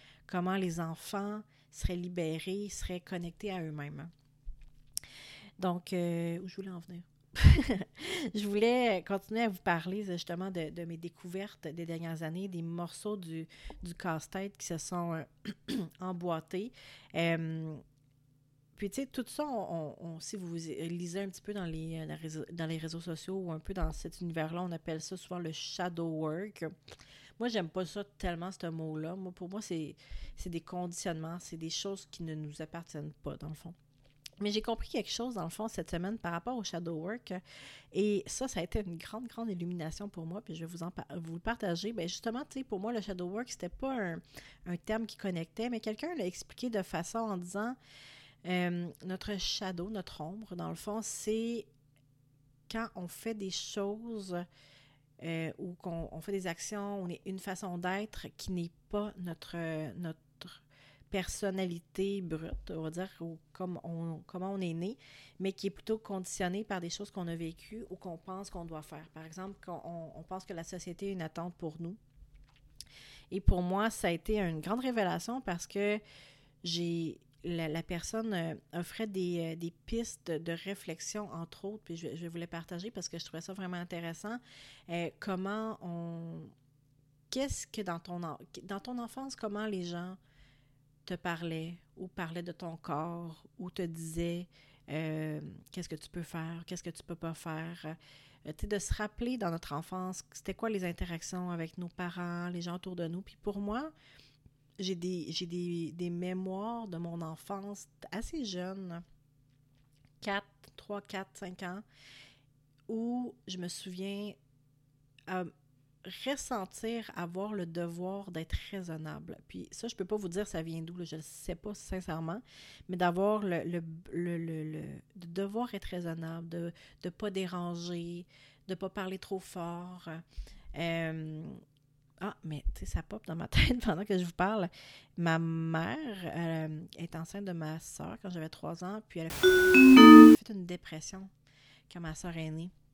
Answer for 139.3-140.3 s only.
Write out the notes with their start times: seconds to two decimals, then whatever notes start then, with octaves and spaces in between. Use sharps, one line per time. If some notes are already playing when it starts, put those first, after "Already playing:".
139.43 F#4
139.74 C4
139.97 A#3 D#4 A4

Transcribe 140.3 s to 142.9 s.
fait une dépression quand ma soeur est née.